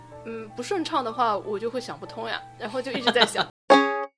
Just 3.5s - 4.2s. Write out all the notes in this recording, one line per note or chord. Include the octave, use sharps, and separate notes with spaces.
C#4 G#4 C#5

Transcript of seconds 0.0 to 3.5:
嗯不顺畅的话，我就会想不通呀，然后就一直在想，